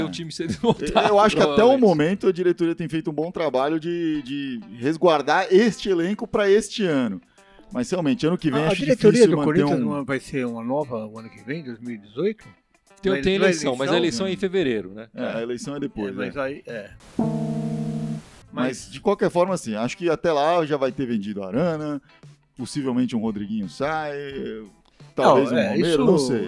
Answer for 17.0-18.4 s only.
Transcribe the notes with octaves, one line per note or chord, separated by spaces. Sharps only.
D#3 A3 A#3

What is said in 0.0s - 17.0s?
o time ser desmontado. Eu acho que até o momento a diretoria tem feito um bom trabalho de, de resguardar este elenco para este ano. Mas realmente, ano que vem a acho diretoria difícil do Corinthians um... vai ser uma nova o ano que vem, 2018? Tem, Vai- tem vai eleição, mas a eleição é em fevereiro, né? É, a eleição é depois, É, né? mas aí, é.